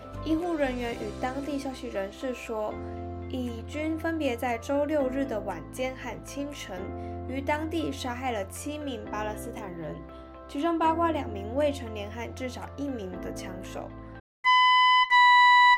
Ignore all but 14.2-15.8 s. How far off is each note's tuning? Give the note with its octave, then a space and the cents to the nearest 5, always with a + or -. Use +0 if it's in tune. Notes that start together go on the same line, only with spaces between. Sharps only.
B5 +30
B5 -5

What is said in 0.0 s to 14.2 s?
医护人员与当地消息人士说。以军分别在周六日的晚间和清晨，于当地杀害了七名巴勒斯坦人，其中包括两名未成年和至少一名的枪手。